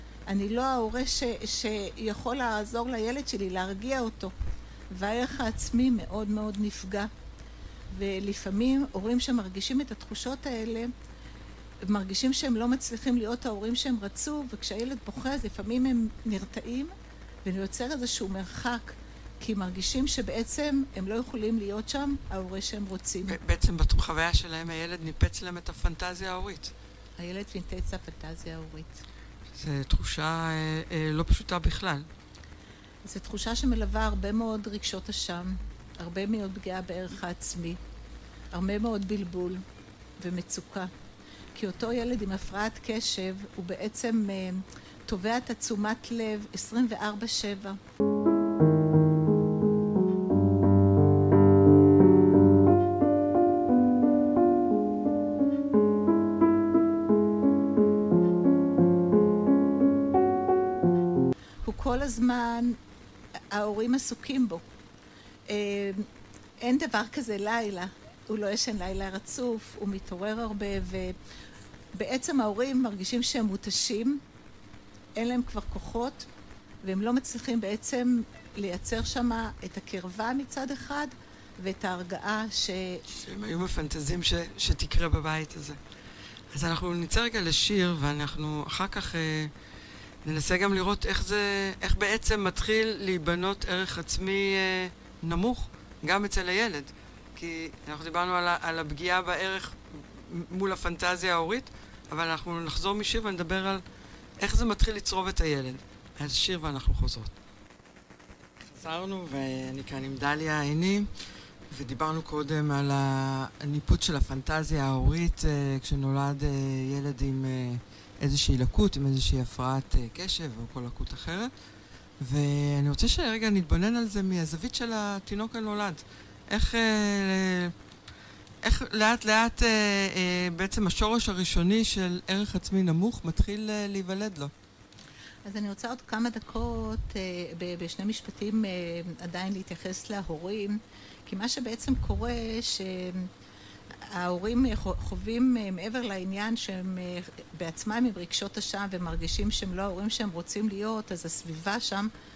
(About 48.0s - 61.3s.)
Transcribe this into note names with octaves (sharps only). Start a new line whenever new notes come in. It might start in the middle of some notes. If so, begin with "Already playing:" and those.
Already playing: G#3 C#4
E4
D#3
D#3
G#3
G#3
F#3
G2
G2
D3
G2
D3
F#3
G2
F4
D4
F4
B3
D4
F4
G#3
D4
C#4
G#3
E4
E4
E4
G#3
C#4
G#3
F3
C#4
F3
G#3
C#4
C#4
F#4
F#4
F3
C3